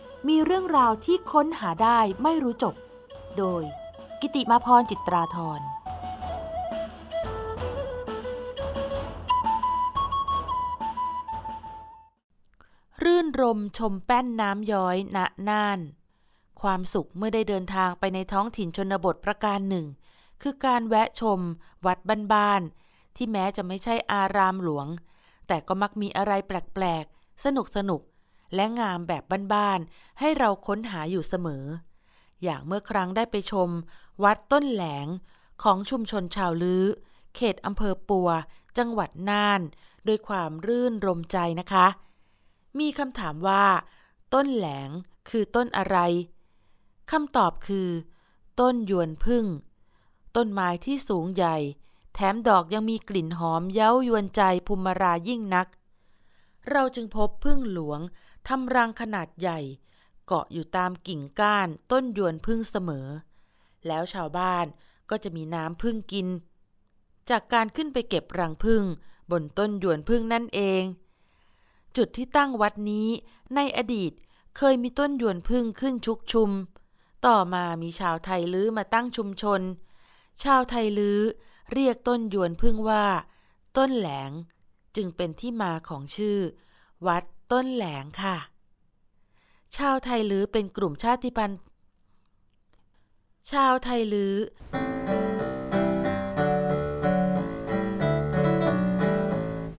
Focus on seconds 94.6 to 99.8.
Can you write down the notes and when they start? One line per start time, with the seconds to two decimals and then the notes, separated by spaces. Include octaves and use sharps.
94.73 A1 C4
95.07 A2 G3
95.39 C2
95.72 C3 E3 G3
96.04 G2 C4
96.37 D3 F#3 D4
96.70 D2
97.02 D3 F#3
97.36 A1
97.68 A2 G3
98.00 D2 E4
98.33 D3 F#3
98.44 E4
98.61 E4
98.66 B1 D4
98.99 A2 E3 G3
99.31 A1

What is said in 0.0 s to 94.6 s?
มีเรื่องราวที่ค้นหาได้ไม่รู้จบโดยกิติมาพรจิตราธรรมชมแป้นน้ำย้อยณน่านความสุขเมื่อได้เดินทางไปในท้องถิ่นชนบทประการหนึ่งคือการแวะชมวัดบ้านๆที่แม้จะไม่ใช่อารามหลวงแต่ก็มักมีอะไรแปลกๆ สนุกสนุกและงามแบบบ้านๆ ให้เราค้นหาอยู่เสมออย่างเมื่อครั้งได้ไปชมวัดต้นแหลงของชุมชนชาวลื้อเขตอำเภอปัวจังหวัดน่านด้วยความรื่นรมใจนะคะมีคำถามว่าต้นแหลงคือต้นอะไรคำตอบคือต้นยวนพึ่งต้นไม้ที่สูงใหญ่แถมดอกยังมีกลิ่นหอมเย้ายวนใจภูมิรายิ่งนักเราจึงพบพึ่งหลวงทำรังขนาดใหญ่เกาะอยู่ตามกิ่งก้านต้นยวนพึ่งเสมอแล้วชาวบ้านก็จะมีน้ำพึ่งกินจากการขึ้นไปเก็บรังพึ่งบนต้นยวนพึ่งนั่นเองจุดที่ตั้งวัดนี้ในอดีตเคยมีต้นยวนพึ่งขึ้นชุกชุมต่อมามีชาวไทยลื้อมาตั้งชุมชนชาวไทยลื้อเรียกต้นยวนพึ่งว่าต้นแหลงจึงเป็นที่มาของชื่อวัดต้นแหลงค่ะชาวไทยลื้อเป็นกลุ่มชาติพันธุ์ชาวไทยลื้อ